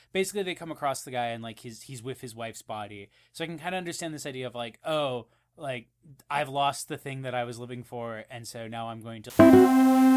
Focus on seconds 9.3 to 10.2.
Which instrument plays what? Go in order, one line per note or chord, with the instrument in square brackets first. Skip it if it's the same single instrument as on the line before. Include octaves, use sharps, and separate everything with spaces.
[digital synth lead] C4 [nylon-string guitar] E4
[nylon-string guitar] F#4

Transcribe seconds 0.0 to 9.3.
basically they come across the guy and like his he's with his wife's body, so I can kind of understand this idea of like oh like I've lost the thing that I was living for, and so now I'm going to